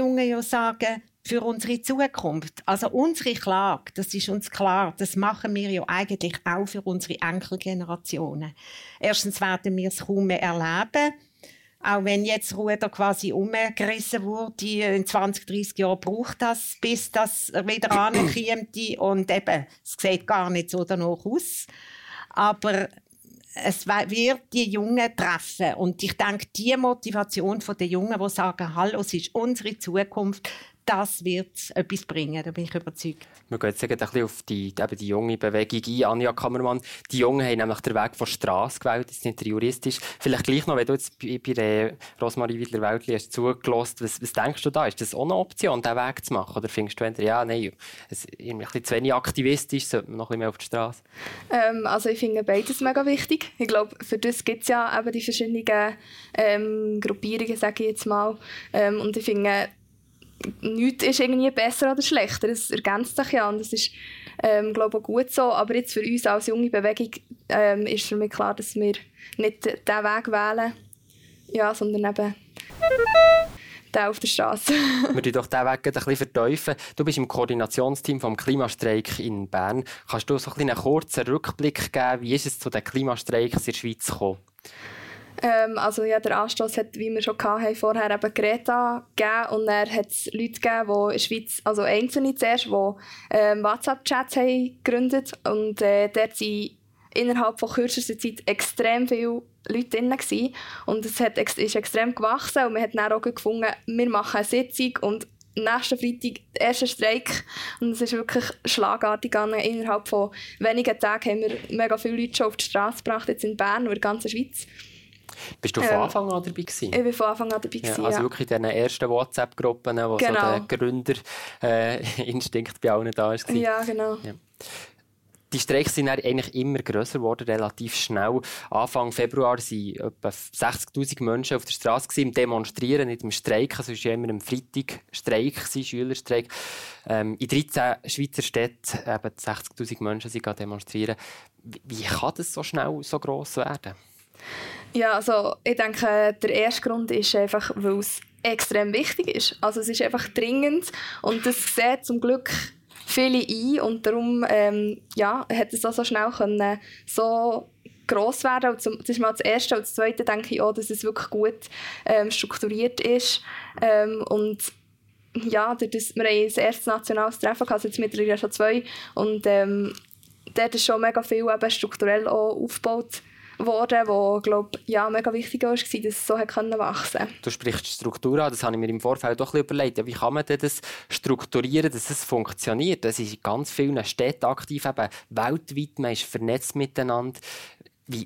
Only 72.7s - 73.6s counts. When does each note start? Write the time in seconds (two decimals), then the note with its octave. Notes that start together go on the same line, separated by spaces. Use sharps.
72.82 E5
72.90 C5
72.98 A#4
73.06 A5
73.14 E5